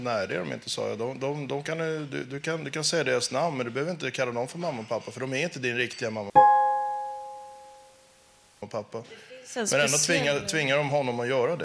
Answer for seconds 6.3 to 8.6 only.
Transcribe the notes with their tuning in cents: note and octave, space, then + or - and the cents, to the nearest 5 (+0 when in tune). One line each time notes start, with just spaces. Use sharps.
C5 +15 G#5 +0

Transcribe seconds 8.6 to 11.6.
och pappa. en Men ändå tvingar, tvingar de honom att göra det.